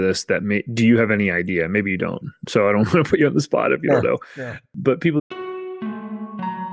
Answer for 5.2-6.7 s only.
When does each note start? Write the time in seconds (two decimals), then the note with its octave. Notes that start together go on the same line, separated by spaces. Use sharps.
5.31 F#4
5.82 G#3 A3
6.39 F#3 A#5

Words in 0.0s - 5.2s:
this that may do you have any idea maybe you don't so i don't want to put you on the spot if you yeah, don't know yeah. but people